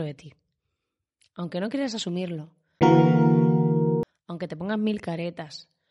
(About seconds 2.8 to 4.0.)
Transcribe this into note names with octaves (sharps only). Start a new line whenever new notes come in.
D3 E3 A#3 F#4 A#4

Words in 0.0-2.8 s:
de ti. Aunque no quieras asumirlo,